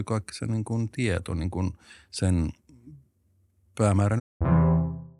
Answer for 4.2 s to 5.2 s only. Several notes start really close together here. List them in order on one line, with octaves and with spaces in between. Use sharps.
E2 C3 E3